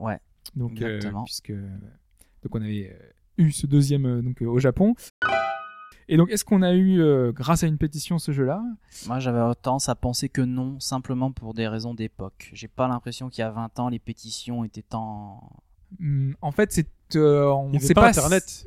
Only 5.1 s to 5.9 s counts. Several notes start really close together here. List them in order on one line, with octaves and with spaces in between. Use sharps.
F#6 D#6 G5 E5